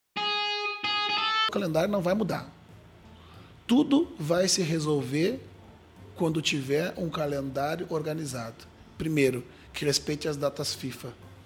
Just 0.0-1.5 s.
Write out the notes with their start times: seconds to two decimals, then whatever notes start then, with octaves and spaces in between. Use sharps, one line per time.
0.17 G#4
0.84 G#4
1.09 G#4
1.18 A4